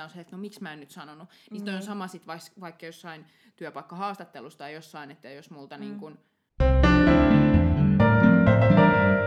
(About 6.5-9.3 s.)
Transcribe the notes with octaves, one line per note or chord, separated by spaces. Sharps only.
C2 C4
C3 F3 D4
D2 C4 E4
D3 A3
E2
D3 G3
A2 A#4 D5
F3 A3 C4
A2 C5 E5
C5 E5
E3 G3 D4
A#4 D5
G2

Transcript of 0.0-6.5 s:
on se, että no miksi mä en nyt sanonut. Niin mm. on sama sit vaikka jossain työpaikkahaastattelusta tai jossain, että jos multa mm. niin kuin,